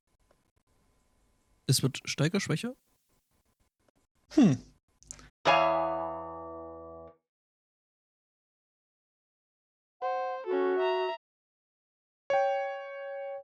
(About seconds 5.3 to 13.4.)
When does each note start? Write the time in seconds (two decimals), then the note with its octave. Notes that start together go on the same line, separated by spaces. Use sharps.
5.45 E2 E3 B3 C#5 F5 G#5
10.01 C5 F#5
10.46 C#4 F#4 A4
10.78 E5 A#5
12.30 C#5 G5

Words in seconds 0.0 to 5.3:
Es wird stärker, schwächer. Hm.